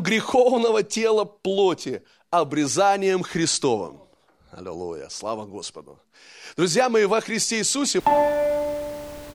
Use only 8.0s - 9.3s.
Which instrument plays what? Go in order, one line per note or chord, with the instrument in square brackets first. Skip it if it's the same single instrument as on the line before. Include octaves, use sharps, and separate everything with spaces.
[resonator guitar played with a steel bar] D4 [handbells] A5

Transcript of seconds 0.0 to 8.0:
греховного тела плоти, обрезанием Христовым. Аллилуйя, слава Господу. Друзья мои, во Христе Иисусе